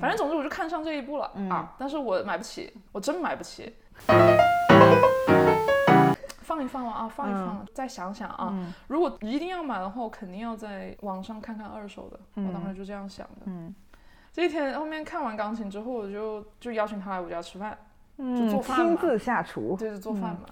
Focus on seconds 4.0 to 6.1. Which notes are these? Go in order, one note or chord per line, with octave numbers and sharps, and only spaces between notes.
A2 F3 D#5
E5
D#5
F5
A2 E3 G3 C#5
C5
B4
C5
F#2 D#3 F#3 A#4
A4
C#5
C#3 E3 G3 F#5